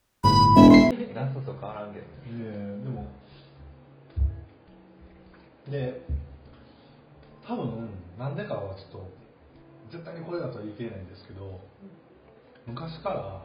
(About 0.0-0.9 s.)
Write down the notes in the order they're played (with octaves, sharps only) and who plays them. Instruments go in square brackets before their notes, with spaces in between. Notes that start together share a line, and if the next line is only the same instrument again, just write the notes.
[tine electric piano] G1 A2 [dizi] B5
[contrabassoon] E1 [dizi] E5
[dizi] E5 [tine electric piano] C6 C7